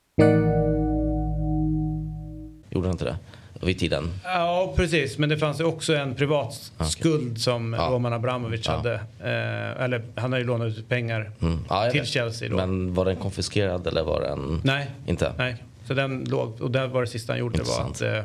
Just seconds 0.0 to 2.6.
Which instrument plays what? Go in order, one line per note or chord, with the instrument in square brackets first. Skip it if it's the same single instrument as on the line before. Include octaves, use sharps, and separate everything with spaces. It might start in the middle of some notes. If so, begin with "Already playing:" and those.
[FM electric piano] A1 D#3 D#4 D5 F#5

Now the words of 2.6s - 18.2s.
Gjorde den inte det? Vid tiden? Ja, precis. Men det fanns ju också en privat skuld som Ja. Roman Abramovic Ja. hade. Eh, eller han har ju lånat ut pengar Mm. Ja, till vet. Chelsea då. Men var den konfiskerad eller var den... Nej. Inte? Nej, så den låg. Och där var det sista han gjorde var att Intressant.